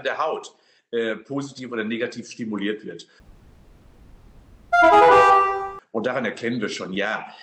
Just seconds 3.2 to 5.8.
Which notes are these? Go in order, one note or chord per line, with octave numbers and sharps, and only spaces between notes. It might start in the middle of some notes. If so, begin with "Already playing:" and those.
F5
E4
G#4
B4
G4